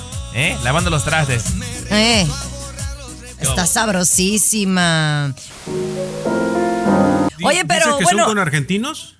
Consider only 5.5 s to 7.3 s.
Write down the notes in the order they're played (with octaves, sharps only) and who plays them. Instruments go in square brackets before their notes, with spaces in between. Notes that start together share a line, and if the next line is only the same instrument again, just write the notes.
[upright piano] G#2 D#3 F#3
[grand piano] C#5
B4
[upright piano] A2 F3 A3 C4 E4 [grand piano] A#4
[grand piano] F4
[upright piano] G2 D#3 G3 C4 D#4
[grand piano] C#4
D4